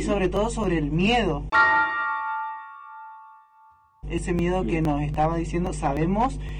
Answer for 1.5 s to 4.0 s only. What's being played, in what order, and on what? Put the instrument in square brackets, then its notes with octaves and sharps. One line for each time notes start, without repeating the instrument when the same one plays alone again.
[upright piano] A5 C#6 D6 F6 A#6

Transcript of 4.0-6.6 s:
ese miedo que nos estaba diciendo, sabemos